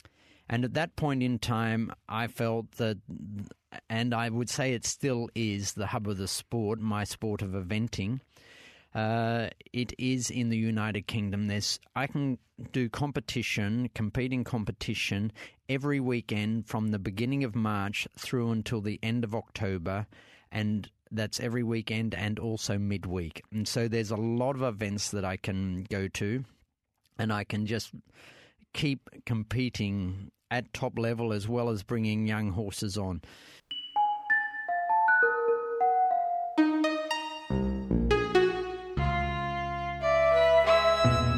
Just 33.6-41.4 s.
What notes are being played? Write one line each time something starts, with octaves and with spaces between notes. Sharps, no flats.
F#7
G#5
A6
F5
A5
F#6
A#4
A#4
F#5
F5
D#4
D#5
A#5
C2
A#1
G#4
F#4
C#2 F4
D5 E5
B4 B5
G#3 E6
E1 A#2 B3